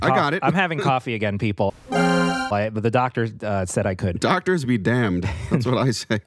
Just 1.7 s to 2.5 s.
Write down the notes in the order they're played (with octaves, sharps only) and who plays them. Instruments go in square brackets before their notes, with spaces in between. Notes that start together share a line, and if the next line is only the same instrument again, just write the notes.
[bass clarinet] F3 [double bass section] C4 [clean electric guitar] G#4 C#5 F5 [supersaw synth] G5 F6